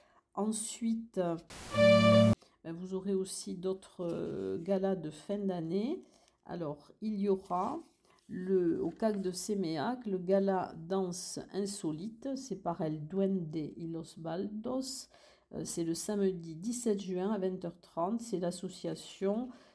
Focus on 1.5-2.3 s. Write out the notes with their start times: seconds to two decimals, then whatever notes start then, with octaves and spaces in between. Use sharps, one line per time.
1.73 A2 F#3 D5